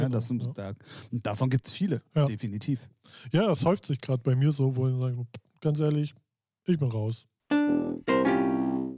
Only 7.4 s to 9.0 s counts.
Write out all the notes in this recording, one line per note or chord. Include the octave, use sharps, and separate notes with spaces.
D4
E1
C2 A#4 C5
C#4 F4 G4